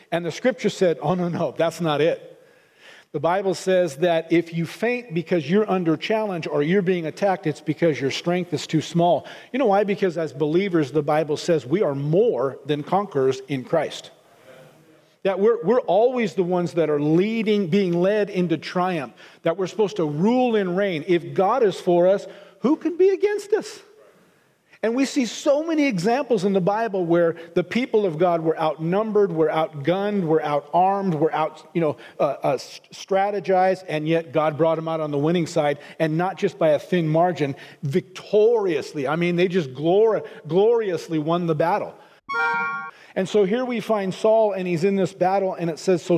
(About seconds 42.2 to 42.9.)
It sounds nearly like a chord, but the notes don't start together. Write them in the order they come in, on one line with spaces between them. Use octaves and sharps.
C#6 A#4 G5